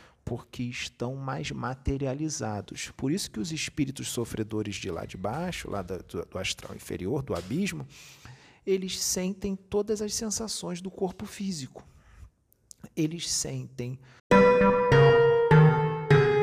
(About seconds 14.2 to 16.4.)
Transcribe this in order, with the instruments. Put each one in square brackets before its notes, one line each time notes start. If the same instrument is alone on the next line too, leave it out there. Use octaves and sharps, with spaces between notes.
[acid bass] G3 [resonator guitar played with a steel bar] B4
[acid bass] G3
[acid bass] C#3 [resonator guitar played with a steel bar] A#4
[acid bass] D#3 [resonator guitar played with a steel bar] A4
[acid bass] D3 [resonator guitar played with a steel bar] G#4